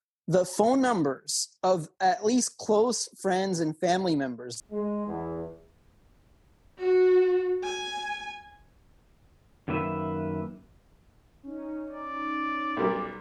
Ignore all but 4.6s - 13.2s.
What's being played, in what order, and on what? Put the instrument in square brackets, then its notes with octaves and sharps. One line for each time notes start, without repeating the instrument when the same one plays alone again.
[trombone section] G#3
E2
[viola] F#4
G#5
[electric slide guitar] F#2 D#3 A#3 B4 E5
[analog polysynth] C#4 D#4
[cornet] D5
[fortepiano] B1 G3 A#4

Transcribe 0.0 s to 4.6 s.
the phone numbers of at least close friends and family members.